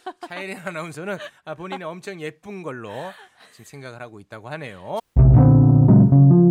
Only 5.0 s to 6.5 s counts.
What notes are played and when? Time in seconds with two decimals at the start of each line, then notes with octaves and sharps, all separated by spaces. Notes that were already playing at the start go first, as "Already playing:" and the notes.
5.16 A#1 C3
5.35 A#2 D3 B3 C4
5.88 A#2 C#3 F#3 G#3
6.12 C#3
6.31 F3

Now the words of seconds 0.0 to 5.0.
차예린 아나운서는 아, 본인이 엄청 예쁜 걸로 지금 생각을 하고 있다고 하네요.